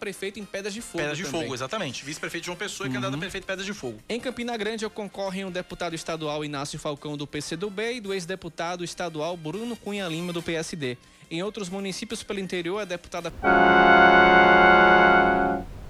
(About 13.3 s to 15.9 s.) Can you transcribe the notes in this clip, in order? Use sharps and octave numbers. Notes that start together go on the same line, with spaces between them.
F#2 F3 G#3 C#4 F5 F#5